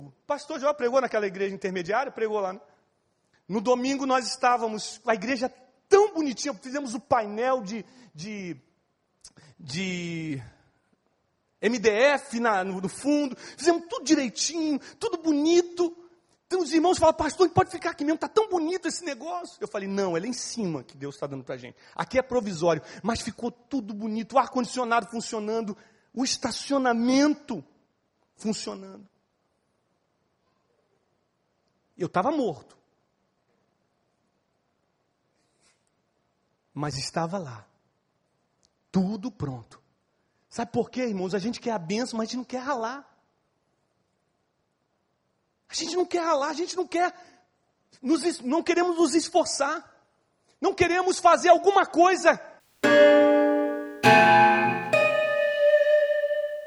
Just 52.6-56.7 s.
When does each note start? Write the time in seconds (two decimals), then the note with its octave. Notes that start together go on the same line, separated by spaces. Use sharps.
52.84 A#3 D4 G#4
54.04 B2 F3 A3 G#5
54.93 D5 D#5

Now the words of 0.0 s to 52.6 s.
O pastor João pregou naquela igreja intermediária, pregou lá, né? No domingo nós estávamos, a igreja tão bonitinha, fizemos o painel de, de, de MDF na, no, no, fundo, fizemos tudo direitinho, tudo bonito. Então os irmãos falam, pastor, pode ficar aqui mesmo, está tão bonito esse negócio. Eu falei, não, é lá em cima que Deus está dando para a gente. Aqui é provisório, mas ficou tudo bonito, o ar-condicionado funcionando, o estacionamento funcionando. Eu estava morto. Mas estava lá. Tudo pronto. Sabe por quê, irmãos? A gente quer a benção, mas a gente não quer ralar. A gente não quer ralar, a gente não quer, nos, não queremos nos esforçar. Não queremos fazer alguma coisa